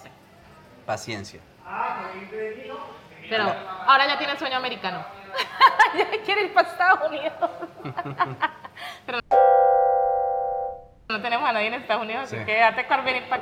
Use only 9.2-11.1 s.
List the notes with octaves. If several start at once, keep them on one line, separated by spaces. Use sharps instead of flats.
B4 C5 D5 F5 G5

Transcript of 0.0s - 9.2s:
sé. Paciencia. Pero ahora ya tiene sueño americano. ya quiere ir para Estados Unidos. Pero